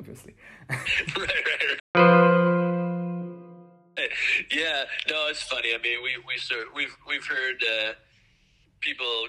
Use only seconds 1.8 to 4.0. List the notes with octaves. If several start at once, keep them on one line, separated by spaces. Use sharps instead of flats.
F3 B4 C5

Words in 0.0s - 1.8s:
obviously. right, right,